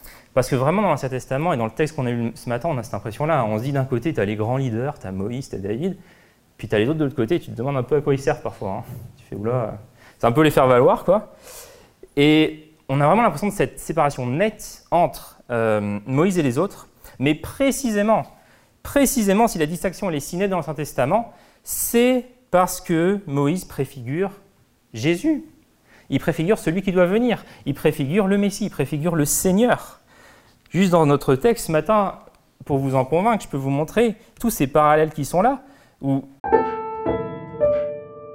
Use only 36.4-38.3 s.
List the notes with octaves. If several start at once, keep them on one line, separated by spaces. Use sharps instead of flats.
G5
A4 A5
E4 E5
D5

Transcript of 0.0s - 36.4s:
Parce que vraiment, dans l'Ancien Testament et dans le texte qu'on a lu ce matin, on a cette impression-là. On se dit d'un côté, tu as les grands leaders, tu as Moïse, tu as David, puis tu as les autres de l'autre côté, tu te demandes un peu à quoi ils servent parfois. Hein. Tu fais, oula, c'est un peu les faire valoir, quoi. Et on a vraiment l'impression de cette séparation nette entre euh, Moïse et les autres, mais précisément, précisément, si la distinction est si nette dans l'Ancien Testament, c'est parce que Moïse préfigure Jésus. Il préfigure celui qui doit venir. Il préfigure le Messie, il préfigure le Seigneur. Juste dans notre texte ce matin, pour vous en convaincre, je peux vous montrer tous ces parallèles qui sont là, où